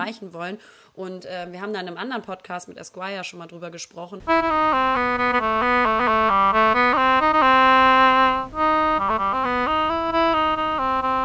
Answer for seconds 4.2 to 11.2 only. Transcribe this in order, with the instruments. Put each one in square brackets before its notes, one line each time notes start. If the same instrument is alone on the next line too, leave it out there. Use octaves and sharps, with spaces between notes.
[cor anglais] E4
E4
D#4
C4
B3
B3
B3
A3
B3
A3
B3
A3
G3
A3
B3
D#4
C4
D#4
D#4
C4
D#4
G3
A3
G3
C4
B3
D#4
E4
E4
D#4
D#4
C4
C4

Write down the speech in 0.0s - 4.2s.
erreichen wollen. Und äh, wir haben da in einem anderen Podcast mit Esquire schon mal drüber gesprochen,